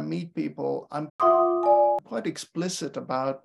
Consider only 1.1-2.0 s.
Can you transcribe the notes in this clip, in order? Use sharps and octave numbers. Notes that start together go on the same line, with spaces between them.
F4 E5 F#5 C6 D6 D#6
D5 G#5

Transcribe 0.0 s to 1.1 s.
meet people i'm